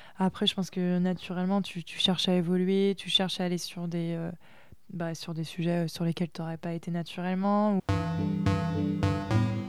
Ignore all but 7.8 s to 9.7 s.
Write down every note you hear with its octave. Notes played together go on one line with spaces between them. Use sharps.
G2 E3
G3 D4 A4
G2 E3
G3 D4 A4
G2 D3
A2 G3 B3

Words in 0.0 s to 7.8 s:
après, je pense que naturellement, tu, tu cherches à évoluer, tu cherches à aller sur des. euh, bah, sur des sujets sur lesquels tu n'aurais pas été naturellement.